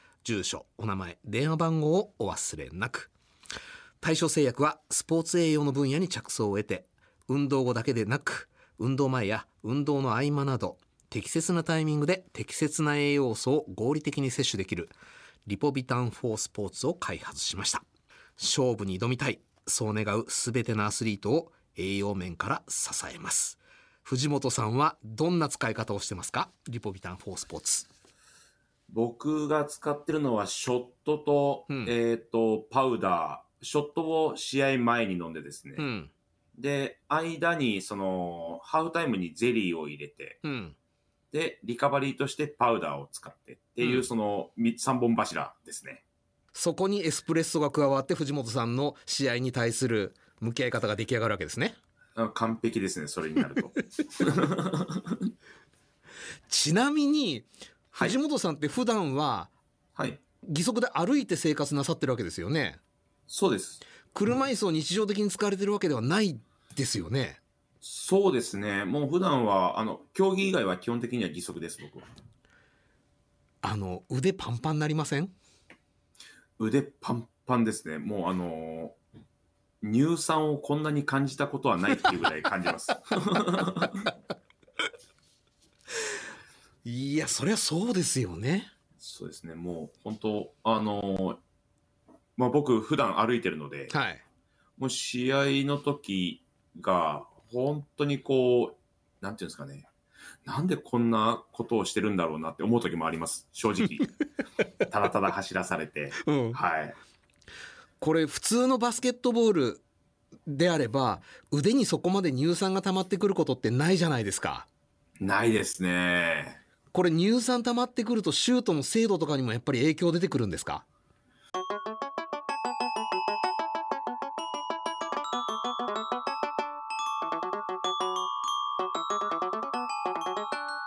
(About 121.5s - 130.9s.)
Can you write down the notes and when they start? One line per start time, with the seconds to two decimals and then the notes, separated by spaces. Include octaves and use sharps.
121.54 F#3 C#6
121.70 G#3
121.86 A3
122.02 C#4
122.18 E4
122.33 D4
122.49 C#4 A5
122.65 B3 G#5
122.80 B3 A5
122.96 A3 B5
123.12 F#3 A5
123.28 G#3 A5
123.43 F#4 A5
123.59 E4
123.75 E4
123.91 C#4
124.07 B3
124.22 C#4
124.38 E4 B5
124.54 D4 B5
124.70 E4
124.86 E4 B5
125.01 E4 D6
125.12 C#4
125.17 D4
125.24 E6
125.33 B3 D6
125.48 A3 C#6
125.64 B3 D6
125.79 B3
125.88 G#3
125.96 A3 E6
126.12 B3
126.27 C#4 A5
126.43 D4
126.59 D4
126.90 A5
126.99 D6
127.06 C#6
127.22 E3
127.32 E3
127.43 F#3
127.53 G#3
127.69 F#3
127.84 F#3 D6
128.00 F#3 B5
128.16 C#6
128.44 D6
128.48 C#6
128.79 F#3
128.95 E3 E6
129.10 G#3 D6
129.21 G#3
129.31 E3
129.42 F#3
129.53 A3
129.63 C#4
129.74 B3 A5
129.90 G#5
130.06 F#3
130.16 E3
130.21 F#3 C#6
130.37 G#3 E6
130.52 D4 F#6
130.69 F#6